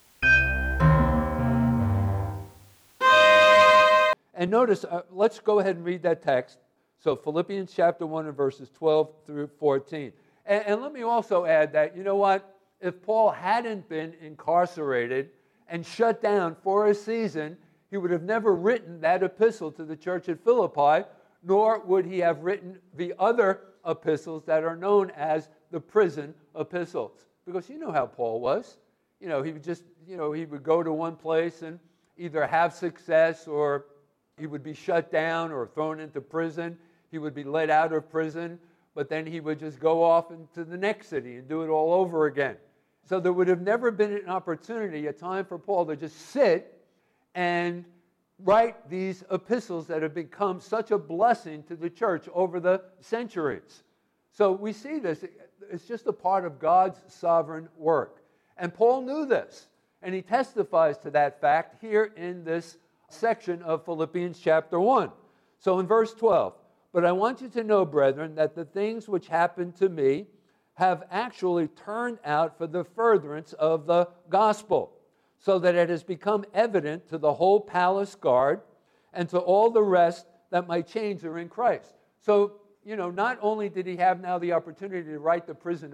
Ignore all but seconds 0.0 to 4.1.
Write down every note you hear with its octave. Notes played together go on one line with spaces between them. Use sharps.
C2 G6 D#7
D#2 C4
A#3
C3
G2
C5 D#5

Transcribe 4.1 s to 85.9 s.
And notice, uh, let's go ahead and read that text. So, Philippians chapter 1 and verses 12 through 14. And, and let me also add that, you know what? If Paul hadn't been incarcerated and shut down for a season, he would have never written that epistle to the church at Philippi, nor would he have written the other epistles that are known as the prison epistles. Because you know how Paul was. You know, he would just, you know, he would go to one place and either have success or he would be shut down or thrown into prison. He would be let out of prison, but then he would just go off into the next city and do it all over again. So there would have never been an opportunity, a time for Paul to just sit and write these epistles that have become such a blessing to the church over the centuries. So we see this, it's just a part of God's sovereign work. And Paul knew this, and he testifies to that fact here in this section of Philippians chapter 1. So in verse 12, but I want you to know, brethren, that the things which happened to me have actually turned out for the furtherance of the gospel, so that it has become evident to the whole palace guard and to all the rest that my chains are in Christ. So, you know, not only did he have now the opportunity to write the prison